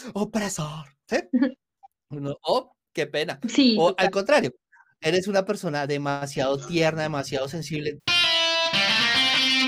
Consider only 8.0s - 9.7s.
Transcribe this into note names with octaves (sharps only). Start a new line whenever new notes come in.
F4
E4
G3
A3
A#3
C4
D4
C4